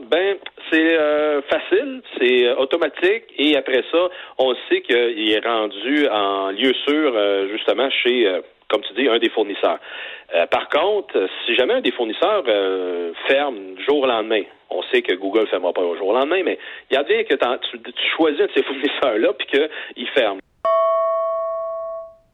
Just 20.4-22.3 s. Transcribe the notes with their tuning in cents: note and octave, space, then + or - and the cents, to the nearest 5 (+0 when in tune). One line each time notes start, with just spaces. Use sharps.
E5 +0 C#6 +0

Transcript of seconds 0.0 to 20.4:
Ben, c'est facile, c'est automatique, et après ça, on sait qu'il est rendu en lieu sûr, justement, chez comme tu dis, un des fournisseurs. Euh, par contre, si jamais un des fournisseurs euh, ferme jour au lendemain, on sait que Google ne fermera pas au jour au lendemain, mais il y a bien que tu, choisis un de ces fournisseurs-là puis qu'il ferme.